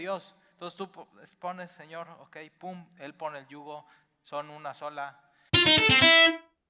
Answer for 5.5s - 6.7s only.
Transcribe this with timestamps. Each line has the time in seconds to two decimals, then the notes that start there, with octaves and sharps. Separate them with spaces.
5.54 F4
5.66 D#4
5.78 A4
5.90 C4
6.02 E4